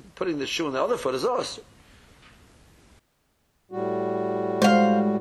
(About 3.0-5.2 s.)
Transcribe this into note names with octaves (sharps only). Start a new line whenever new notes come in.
A2 G3 F#4
G#3 C5 F5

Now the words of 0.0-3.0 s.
putting the shoe on the other foot is also.